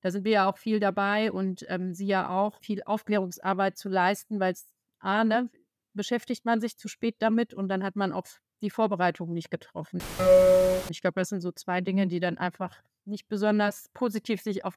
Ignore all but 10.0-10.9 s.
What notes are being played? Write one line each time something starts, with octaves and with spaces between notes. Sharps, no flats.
F#3